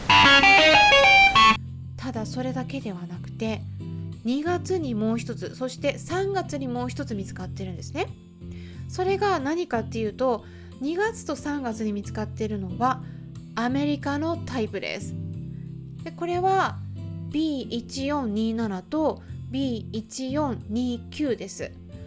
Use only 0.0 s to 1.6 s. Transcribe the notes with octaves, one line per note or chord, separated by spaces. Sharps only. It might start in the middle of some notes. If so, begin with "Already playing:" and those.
G2
C#4
G4
D#4
G#5
C#5
G5
A3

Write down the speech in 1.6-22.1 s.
ただそれだけではなくて 2月にもう1つそして3月にもう1つ見つかってるんですね。それが何かっていうと 2月と3月に見つかってるのは アメリカのタイプです。でこれは B1427 と B1429 です。